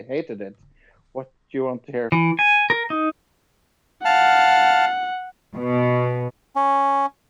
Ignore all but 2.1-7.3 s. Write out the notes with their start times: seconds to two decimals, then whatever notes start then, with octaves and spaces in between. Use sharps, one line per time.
2.12 E3
2.39 G#5
2.70 A#4
2.90 D#4
4.05 F5 F#5 A5 F6
5.55 B2
6.56 C#4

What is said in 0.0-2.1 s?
hated it. What do you want to hear